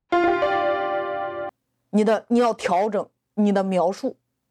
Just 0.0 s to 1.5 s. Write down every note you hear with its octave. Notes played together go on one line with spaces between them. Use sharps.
F4
F4
G4
D5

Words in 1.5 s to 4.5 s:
你的你要调整你的描述，